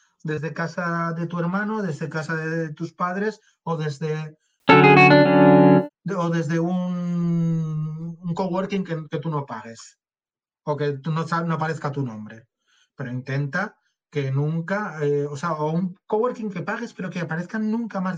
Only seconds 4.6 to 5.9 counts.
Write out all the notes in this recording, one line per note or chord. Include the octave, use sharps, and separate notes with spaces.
D3 F#3 C#4 A4
G#4
F#4
D4
D3 F#3 C#4